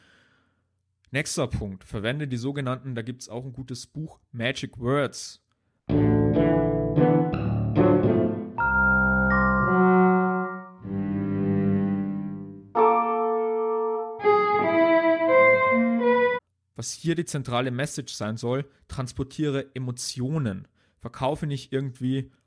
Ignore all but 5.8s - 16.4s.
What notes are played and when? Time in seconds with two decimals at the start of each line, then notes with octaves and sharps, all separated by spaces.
5.89 A1 D2 D3
6.33 A#1 D3 E3
6.96 D3 E3 G3 B3
7.33 D1 F#2
7.75 D1 D3 F3 F#3
8.03 G#2 B2 F3 A3
8.58 C2 A#5 F6
9.30 C6 D6 A#6
9.64 F#3
10.80 G#1 G2
12.75 A#3 A4 D6
14.21 G#4
14.63 E4
15.28 C5
15.72 A#3
16.03 B4